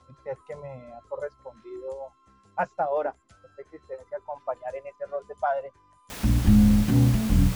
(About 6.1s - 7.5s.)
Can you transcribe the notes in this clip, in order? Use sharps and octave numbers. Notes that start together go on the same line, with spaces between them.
A#1 G2
D#1 G#2
C#2 B2
A3
E1 F#2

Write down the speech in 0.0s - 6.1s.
que me ha correspondido hasta ahora, esta existencia, acompañar en ese rol de padre.